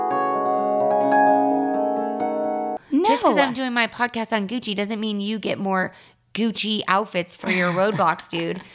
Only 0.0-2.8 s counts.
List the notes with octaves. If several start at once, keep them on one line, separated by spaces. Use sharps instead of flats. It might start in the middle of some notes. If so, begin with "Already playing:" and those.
Already playing: E3 A3 F#4 G#4
C#3 C#5
G#3
F#5
G#3
C#3
G#5
C#3 F#5
G#5
G#3
D#3
A3
A3
D#3 F#5
D#3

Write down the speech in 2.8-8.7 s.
No. Just because I'm doing my podcast on Gucci doesn't mean you get more Gucci outfits for your Roblox, dude.